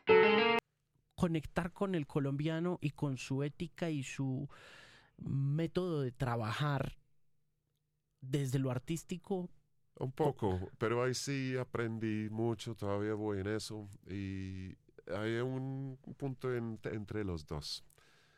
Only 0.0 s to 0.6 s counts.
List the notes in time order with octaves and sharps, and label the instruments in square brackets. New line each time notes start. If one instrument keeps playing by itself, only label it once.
[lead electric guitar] F#3 [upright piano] A4
[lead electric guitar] G#3
A#3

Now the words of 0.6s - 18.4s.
conectar con el colombiano y con su ética y su método de trabajar desde lo artístico. Un poco, pero ahí sí aprendí mucho, todavía voy en eso. Y hay un punto en- entre los dos.